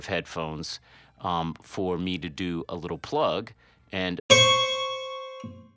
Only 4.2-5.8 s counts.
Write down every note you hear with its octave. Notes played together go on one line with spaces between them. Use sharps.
C5 C#6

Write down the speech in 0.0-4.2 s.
of headphones um, for me to do a little plug. And